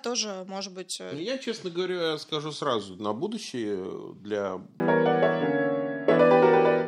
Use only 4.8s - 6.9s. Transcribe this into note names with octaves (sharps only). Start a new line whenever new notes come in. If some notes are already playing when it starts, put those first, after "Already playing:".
Already playing: E3 G3 B3
A#4 C#5
D5 F#5
C#5 E5
D3 A#3 C#4
E3 B3 D4 C#5 E5
B4 D5
G4 B4
F#4 A#4
G4 B4
B4 D5